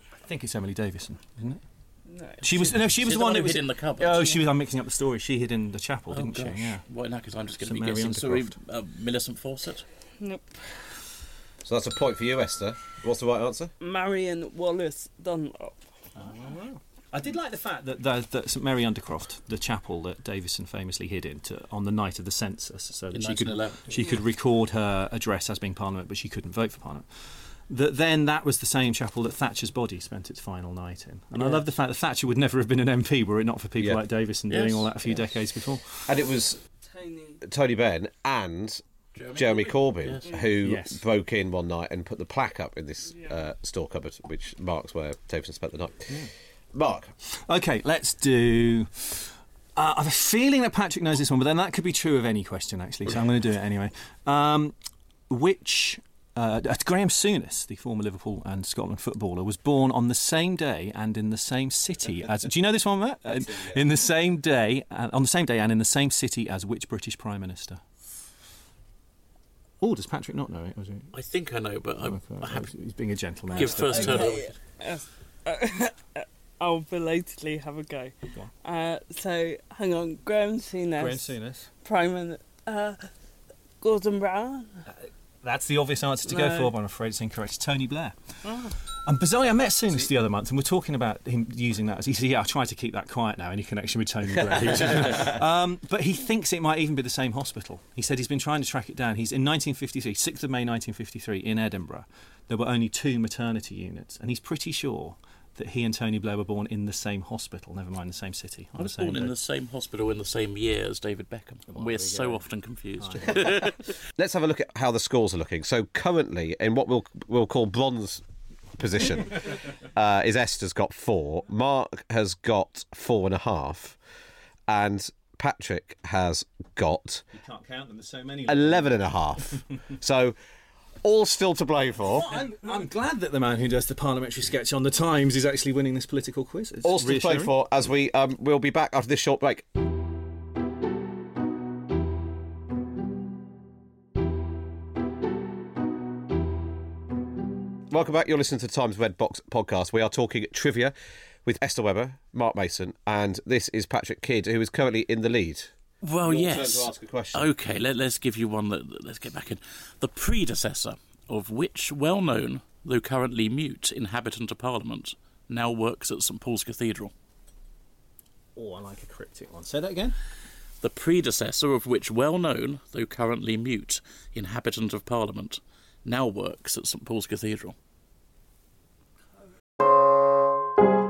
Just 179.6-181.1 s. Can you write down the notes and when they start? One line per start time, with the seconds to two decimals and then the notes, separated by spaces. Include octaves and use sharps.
179.80 C#3 C5
180.78 C3 G3 G#4